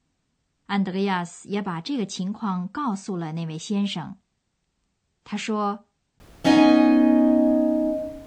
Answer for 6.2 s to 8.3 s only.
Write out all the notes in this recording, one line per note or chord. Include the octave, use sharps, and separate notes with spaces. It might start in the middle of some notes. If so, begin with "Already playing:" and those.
B3 C#4 D#4 D#5 G#5